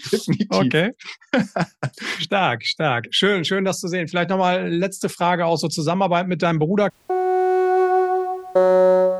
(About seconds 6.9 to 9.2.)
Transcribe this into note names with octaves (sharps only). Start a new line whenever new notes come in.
F#4
F#3